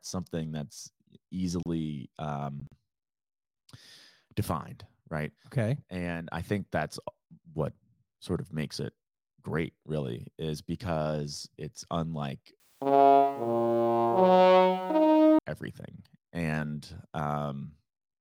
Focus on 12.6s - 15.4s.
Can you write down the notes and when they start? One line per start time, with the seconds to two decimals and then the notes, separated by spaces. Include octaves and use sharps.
12.82 C#3
13.37 A#2
14.12 F#3
14.90 D#4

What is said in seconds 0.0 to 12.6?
something that's easily um, defined, right? Okay. and i think that's what sort of makes it great really is because it's unlike